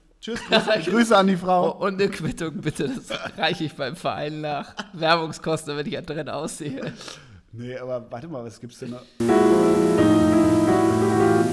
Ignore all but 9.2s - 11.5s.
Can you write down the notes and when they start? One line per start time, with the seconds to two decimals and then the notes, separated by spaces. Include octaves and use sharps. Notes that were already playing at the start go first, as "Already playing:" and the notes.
Already playing: A#2
9.28 G#3 E4 F#4
9.51 F3
9.63 E4
9.74 F3
9.98 A2 D#4
10.21 A2
10.32 E4
10.44 A2
10.67 G3 E4 F#4
10.90 A2
11.02 G4
11.11 E3 F#4
11.20 F4 G4
11.37 B2